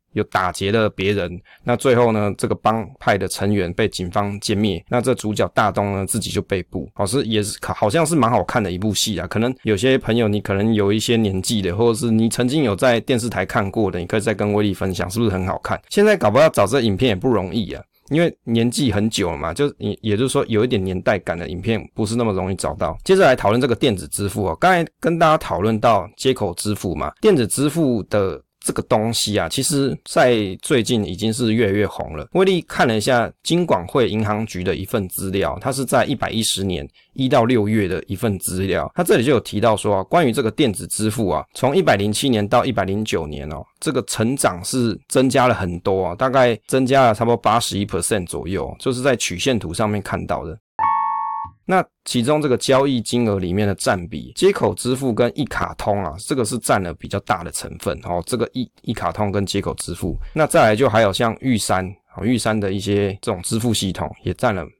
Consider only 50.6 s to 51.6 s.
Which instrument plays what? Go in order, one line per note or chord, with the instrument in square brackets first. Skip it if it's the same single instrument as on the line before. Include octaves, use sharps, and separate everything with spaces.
[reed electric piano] A5 A#5 C#6